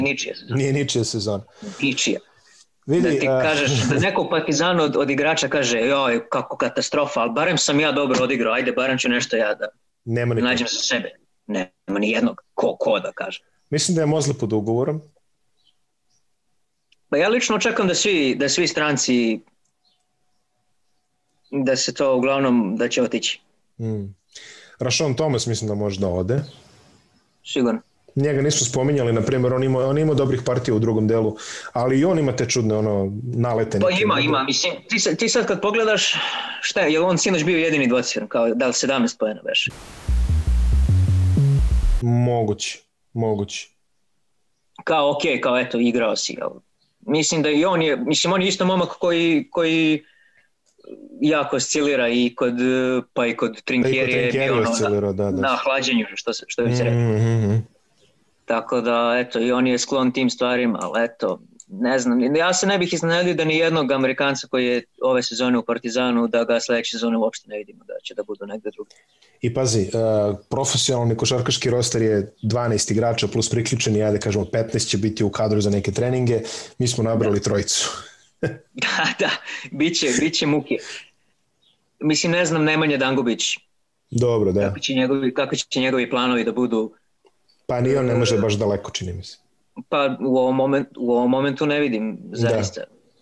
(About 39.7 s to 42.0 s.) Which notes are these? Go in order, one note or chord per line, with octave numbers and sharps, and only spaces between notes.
A#1
D#2
A#1
C2
F#2
F#2
C#3
A1
A#1
D1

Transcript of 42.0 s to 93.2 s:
Moguće, moguće. Kao, ok, kao eto, igrao si, ali mislim da i on je, mislim, on je isto momak koji, koji jako oscilira i kod, pa i kod Trinkieri je bio ono, na, da, da. na hlađenju, što, se, što bi se rekao. Mm -hmm. Tako da, eto, i on je sklon tim stvarima, ali eto, ne znam, ja se ne bih iznenadio da ni jednog Amerikanca koji je ove sezone u Partizanu, da ga sledeće sezone uopšte ne vidimo, da će da budu negde drugi. I pazi, uh, profesionalni košarkaški roster je 12 igrača plus priključeni, ajde kažemo 15 će biti u kadru za neke treninge, mi smo nabrali da. trojicu. da, da, biće, biće muke. Mislim, ne znam Nemanja Dangubić. Dobro, da. Kako će njegovi, kako će njegovi planovi da budu Pa ni on ne može baš daleko, čini mi se. Pa u ovom, moment, u ovom momentu ne vidim, zaista. Da.